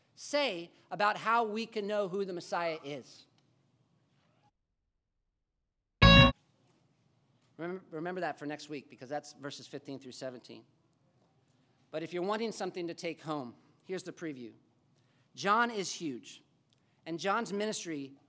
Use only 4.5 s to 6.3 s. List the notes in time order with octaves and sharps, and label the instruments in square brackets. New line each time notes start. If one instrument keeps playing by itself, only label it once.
[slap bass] A1 [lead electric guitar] C#5
[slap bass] A#1 C3 B3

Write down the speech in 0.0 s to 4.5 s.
say about how we can know who the Messiah is?